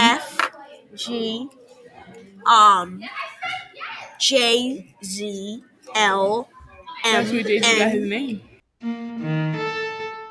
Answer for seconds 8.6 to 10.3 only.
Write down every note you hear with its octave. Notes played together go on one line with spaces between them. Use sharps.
A#3
D#3
A4